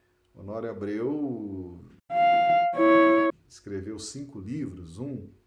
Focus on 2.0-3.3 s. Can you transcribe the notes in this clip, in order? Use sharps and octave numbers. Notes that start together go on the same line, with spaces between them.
F5
E4 C#5